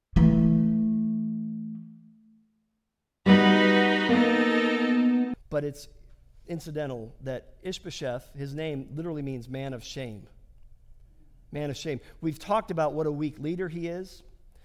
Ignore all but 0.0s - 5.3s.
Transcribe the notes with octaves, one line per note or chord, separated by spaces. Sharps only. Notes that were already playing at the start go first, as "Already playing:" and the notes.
E3 A3
G3 B3 D#4 F#4 B4
A#3 B3 D#4 A4 A#4